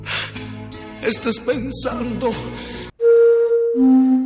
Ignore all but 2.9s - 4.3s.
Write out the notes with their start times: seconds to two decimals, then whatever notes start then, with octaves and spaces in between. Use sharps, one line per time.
3.01 A#4
3.75 C4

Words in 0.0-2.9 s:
estés pensando